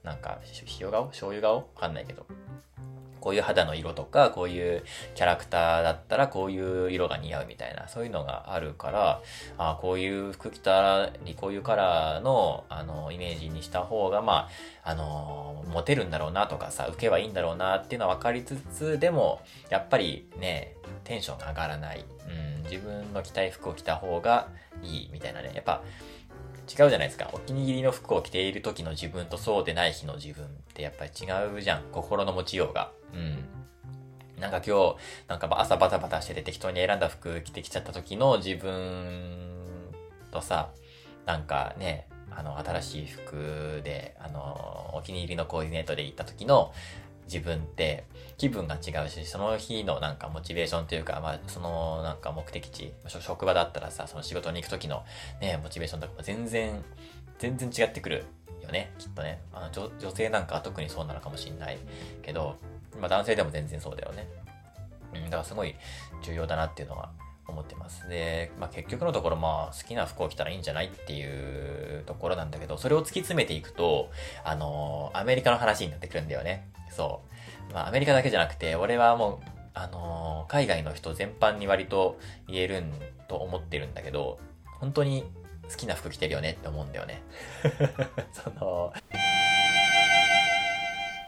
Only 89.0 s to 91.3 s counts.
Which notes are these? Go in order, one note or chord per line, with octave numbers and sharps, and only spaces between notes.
F5 G5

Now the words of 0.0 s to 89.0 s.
なんか、塩顔？醤油顔？わかんないけど。こういう肌の色とか、こういうキャラクターだったらこういう色が似合うみたいな、そういうのがあるから、あこういう服着たり、こういうカラーの、あの、イメージにした方が、まあ、あの、モテるんだろうなとかさ、受けはいいんだろうなっていうのは分かりつつ、でも、やっぱりね、テンションが上がらない。うん、自分の着たい服を着た方がいいみたいなね。やっぱ、違うじゃないですか。お気に入りの服を着ている時の自分とそうでない日の自分ってやっぱり違うじゃん。心の持ちようが。うん。なんか今日、なんか朝バタバタしてて適当に選んだ服着てきちゃった時の自分とさ、なんかね、あの、新しい服で、あの、お気に入りのコーディネートで行った時の自分って気分が違うし、その日のなんかモチベーションというか、まあ、そのなんか目的地、職場だったらさ、その仕事に行く時のね、モチベーションとかも全然、全然違ってくるよね、きっとね。あの女女性なんかは特にそうなのかもしんないけど、まあ男性でも全然そうだよね。うん、だからすごい重要だなっていうのは思ってます。で、まあ結局のところまあ好きな服を着たらいいんじゃないっていうところなんだけど、それを突き詰めていくと、あのー、アメリカの話になってくるんだよね。そう。まあ、アメリカだけじゃなくて、俺はもう、あのー、海外の人全般に割と言えるんと思ってるんだけど、本当に好きな服着てるよねって思うんだよね。その、